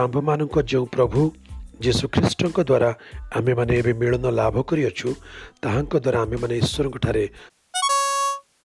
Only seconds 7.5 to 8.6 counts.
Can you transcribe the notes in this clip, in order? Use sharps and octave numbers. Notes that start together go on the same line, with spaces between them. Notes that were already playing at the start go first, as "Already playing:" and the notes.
F#5
C#6
C#5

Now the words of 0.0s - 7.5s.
ଆମ୍ଭମାନଙ୍କ ଯେଉଁ ପ୍ରଭୁ ଯୀଶୁଖ୍ରୀଷ୍ଟଙ୍କ ଦ୍ୱାରା ଆମେମାନେ ଏବେ ମିଳନ ଲାଭ କରିଅଛୁ ତାହାଙ୍କ ଦ୍ୱାରା ଆମେମାନେ ଈଶ୍ୱରଙ୍କଠାରେ